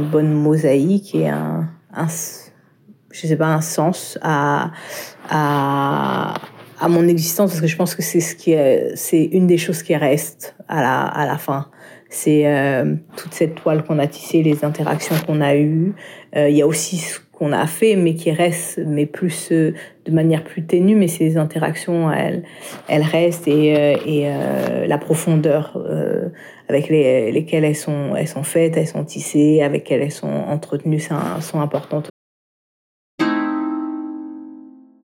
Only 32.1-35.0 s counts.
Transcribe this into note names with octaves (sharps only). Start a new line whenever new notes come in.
A3 C4 D#4 E4